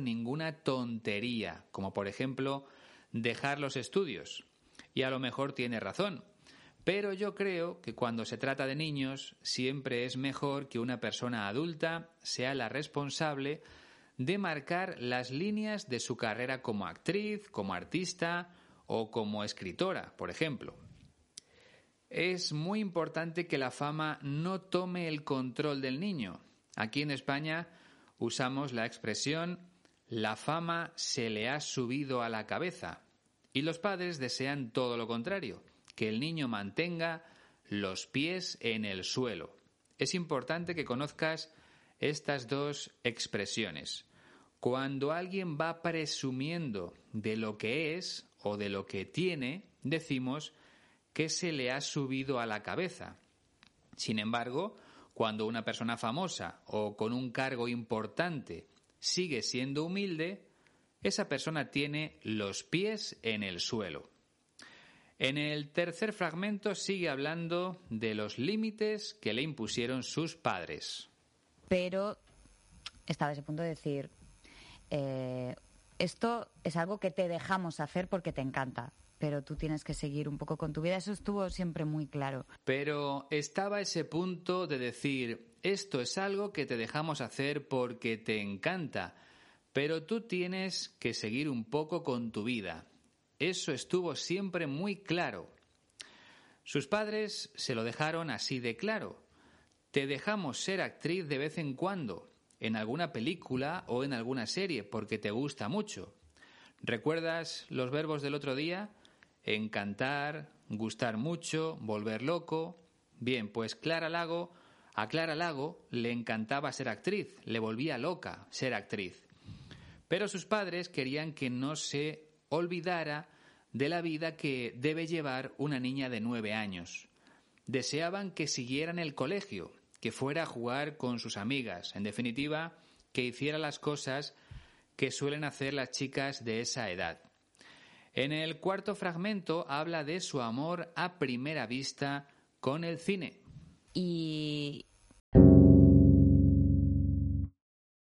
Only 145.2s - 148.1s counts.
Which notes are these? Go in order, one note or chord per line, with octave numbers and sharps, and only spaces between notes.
C#2 F#2 C3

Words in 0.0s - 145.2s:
ninguna tontería, como por ejemplo dejar los estudios. Y a lo mejor tiene razón. Pero yo creo que cuando se trata de niños siempre es mejor que una persona adulta sea la responsable de marcar las líneas de su carrera como actriz, como artista o como escritora, por ejemplo. Es muy importante que la fama no tome el control del niño. Aquí en España usamos la expresión la fama se le ha subido a la cabeza y los padres desean todo lo contrario, que el niño mantenga los pies en el suelo. Es importante que conozcas estas dos expresiones. Cuando alguien va presumiendo de lo que es o de lo que tiene, decimos que se le ha subido a la cabeza. Sin embargo, cuando una persona famosa o con un cargo importante sigue siendo humilde, esa persona tiene los pies en el suelo. En el tercer fragmento sigue hablando de los límites que le impusieron sus padres. Pero estaba ese punto de decir, eh, esto es algo que te dejamos hacer porque te encanta pero tú tienes que seguir un poco con tu vida. Eso estuvo siempre muy claro. Pero estaba ese punto de decir, esto es algo que te dejamos hacer porque te encanta, pero tú tienes que seguir un poco con tu vida. Eso estuvo siempre muy claro. Sus padres se lo dejaron así de claro. Te dejamos ser actriz de vez en cuando, en alguna película o en alguna serie, porque te gusta mucho. ¿Recuerdas los verbos del otro día? encantar, gustar mucho, volver loco. Bien, pues Clara Lago, a Clara Lago le encantaba ser actriz, le volvía loca ser actriz. Pero sus padres querían que no se olvidara de la vida que debe llevar una niña de nueve años. Deseaban que siguiera en el colegio, que fuera a jugar con sus amigas, en definitiva, que hiciera las cosas que suelen hacer las chicas de esa edad. En el cuarto fragmento habla de su amor a primera vista con el cine. Y,